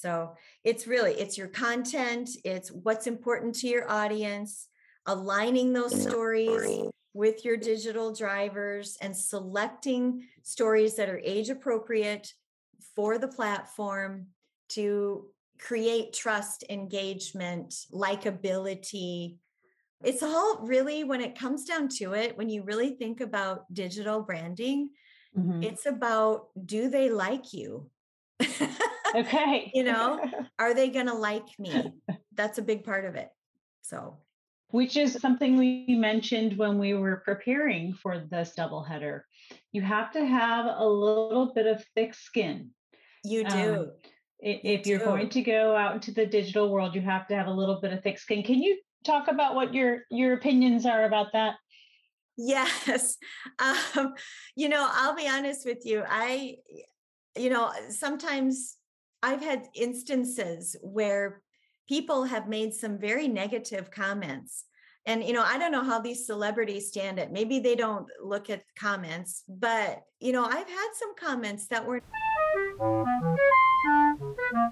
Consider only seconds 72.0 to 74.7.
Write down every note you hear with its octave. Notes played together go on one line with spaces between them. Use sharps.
A5
D#5
G4
A2
B3
E3
C#5
C6
D4
C#3
B4
A#3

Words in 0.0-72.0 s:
So it's really it's your content, it's what's important to your audience, aligning those stories with your digital drivers and selecting stories that are age appropriate for the platform to create trust, engagement, likability. It's all really, when it comes down to it, when you really think about digital branding, mm-hmm. it's about do they like you? okay. you know, are they going to like me? That's a big part of it. So, which is something we mentioned when we were preparing for this double header. You have to have a little bit of thick skin. You do. Um, if you are going to go out into the digital world, you have to have a little bit of thick skin. Can you talk about what your your opinions are about that? Yes. Um, you know, I'll be honest with you. I, you know, sometimes I've had instances where people have made some very negative comments. And, you know, I don't know how these celebrities stand it. Maybe they don't look at comments, but, you know, I've had some comments that were